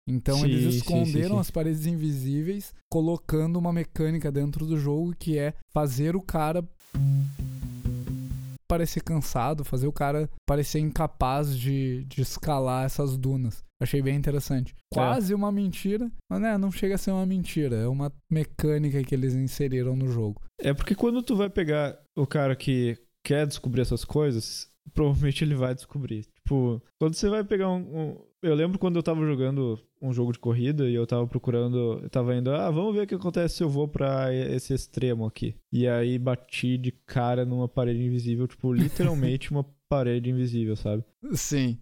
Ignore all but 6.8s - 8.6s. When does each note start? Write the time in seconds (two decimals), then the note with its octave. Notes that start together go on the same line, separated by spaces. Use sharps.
6.95 C#3
7.39 C3
7.62 B2
7.85 B2
8.07 C3
8.31 C3